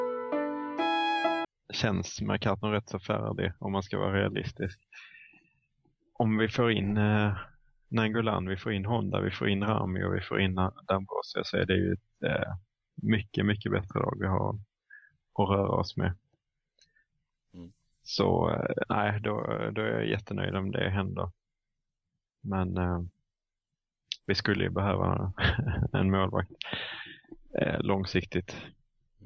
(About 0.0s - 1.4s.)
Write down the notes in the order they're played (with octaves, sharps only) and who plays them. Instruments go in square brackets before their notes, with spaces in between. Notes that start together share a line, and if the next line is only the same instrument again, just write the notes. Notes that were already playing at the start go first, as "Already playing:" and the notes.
Already playing: [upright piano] B3 A4 B4
D4 D5
[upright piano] E4 E5 [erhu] G#5
[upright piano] E4 E5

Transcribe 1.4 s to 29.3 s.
känns Mercaton rätt så färdig om man ska vara realistisk. Om vi får in eh, Nangolan, vi får in Honda, vi får in Rami och vi får in Dambrosio så är det ju ett eh, mycket, mycket bättre lag vi har att röra oss med. Mm. Så eh, nej, då, då är jag jättenöjd om det händer. Men eh, vi skulle ju behöva en målvakt eh, långsiktigt.